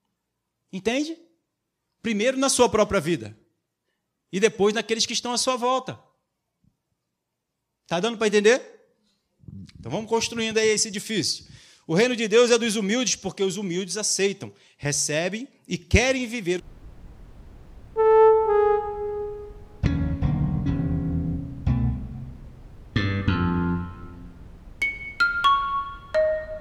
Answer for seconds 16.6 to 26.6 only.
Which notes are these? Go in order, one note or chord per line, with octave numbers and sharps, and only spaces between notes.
A4
G#4
F1 D#2 A#2 C#4
D#1 B1 D3 A#3
D#1 E2 C3 C#4
C2 B2 A3
G2
F2
C#7
F6
C#6
D#5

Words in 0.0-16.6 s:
Entende? Primeiro na sua própria vida, e depois naqueles que estão à sua volta. Está dando para entender? Então vamos construindo aí esse edifício. O reino de Deus é dos humildes, porque os humildes aceitam, recebem e querem viver